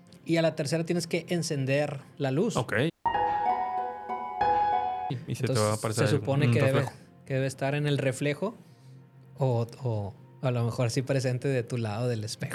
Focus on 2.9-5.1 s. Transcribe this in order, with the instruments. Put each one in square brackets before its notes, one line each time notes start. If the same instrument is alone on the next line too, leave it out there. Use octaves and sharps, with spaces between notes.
[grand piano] A#5
[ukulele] B4 [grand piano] G#5
[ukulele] F#5 B5
B4
F#5 B5
[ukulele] B4 [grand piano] G#5
[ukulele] F#5 B5